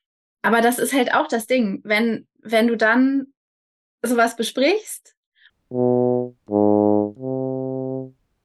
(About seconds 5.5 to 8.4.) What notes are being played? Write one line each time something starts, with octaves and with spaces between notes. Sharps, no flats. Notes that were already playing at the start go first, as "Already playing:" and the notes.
B2
G#2
C3